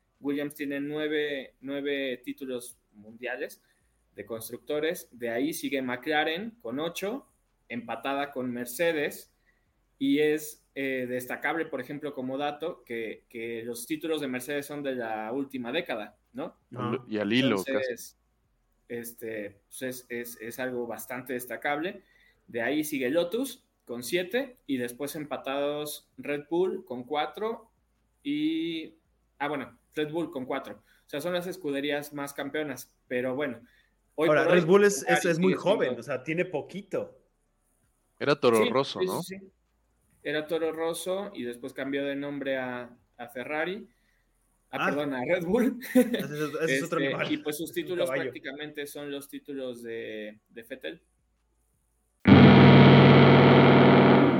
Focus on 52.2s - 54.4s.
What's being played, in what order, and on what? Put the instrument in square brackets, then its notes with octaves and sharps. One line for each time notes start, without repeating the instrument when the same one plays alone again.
[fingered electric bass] G2 C#3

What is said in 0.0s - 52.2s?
Williams tiene nueve, nueve títulos mundiales de constructores. De ahí sigue McLaren con ocho, empatada con Mercedes y es eh, destacable, por ejemplo, como dato, que, los títulos de Mercedes son de la última década, ¿no? Y al hilo. este, pues es, algo bastante destacable. De ahí sigue Lotus con siete y después empatados Red Bull con cuatro y... Ah, bueno, Red Bull con cuatro. O sea, son las escuderías más campeonas, pero bueno. Ahora, Red Bull es, es, muy joven, o sea, tiene poquito. Era Toro Rosso, ¿no? Era Toro Rosso y después cambió de nombre a, Ferrari. Ah, ah, perdón, a Red Bull. Este, y pues sus títulos prácticamente son los títulos de, de Fettel.